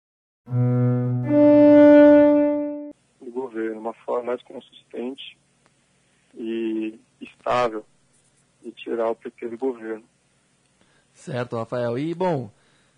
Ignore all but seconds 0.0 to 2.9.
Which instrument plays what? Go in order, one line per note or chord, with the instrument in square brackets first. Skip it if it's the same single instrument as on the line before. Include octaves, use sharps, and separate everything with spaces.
[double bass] B2
D4